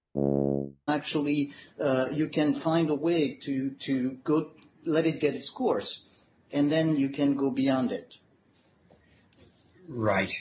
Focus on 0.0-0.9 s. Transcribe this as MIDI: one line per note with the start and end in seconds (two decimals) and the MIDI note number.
0.16 0.64 37